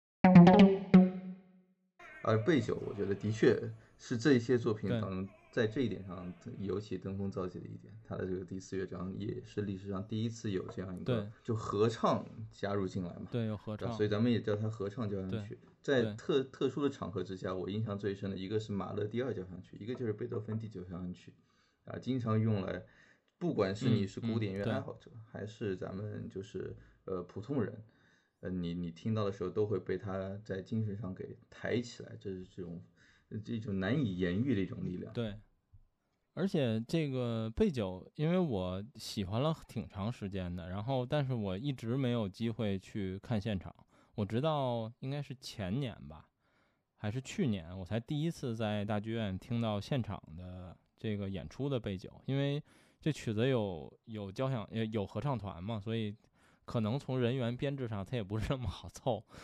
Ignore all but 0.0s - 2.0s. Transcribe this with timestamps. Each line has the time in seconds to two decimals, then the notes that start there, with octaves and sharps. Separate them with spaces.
0.24 F#3
0.35 F3
0.47 F#3
0.53 G#3
0.59 G3
0.94 F#3